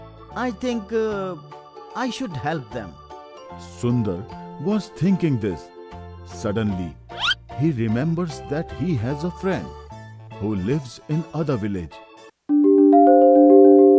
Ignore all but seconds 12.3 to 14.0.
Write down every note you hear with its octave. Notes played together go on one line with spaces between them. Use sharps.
D4
G4
D4
F5
C5
C5
D4
G4
D4
G4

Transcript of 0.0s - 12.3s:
I think uh, I should help them. Sundar was thinking this. Suddenly, he remembers that he has a friend who lives in other village.